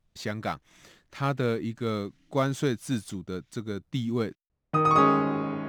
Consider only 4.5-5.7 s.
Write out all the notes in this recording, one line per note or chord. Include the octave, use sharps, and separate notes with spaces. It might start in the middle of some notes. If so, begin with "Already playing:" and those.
D#3 D#6
D#6
C#6
G#3 C#4 D#6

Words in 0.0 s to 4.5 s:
香港它的一个关税自主的这个地位，